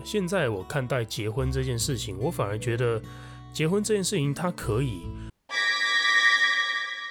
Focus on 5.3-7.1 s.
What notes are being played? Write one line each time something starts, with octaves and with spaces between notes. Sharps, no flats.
D6 G#6 A#6 B6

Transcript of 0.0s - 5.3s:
现在我看待结婚这件事情，我反而觉得结婚这件事情它可以